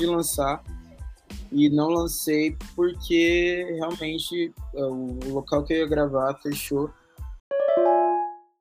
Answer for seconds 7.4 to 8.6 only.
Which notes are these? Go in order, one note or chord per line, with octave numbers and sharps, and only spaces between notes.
C#5
D5
E5
F4
G#5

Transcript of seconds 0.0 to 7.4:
lançar. E não lancei porque realmente é, o local que eu ia gravar fechou.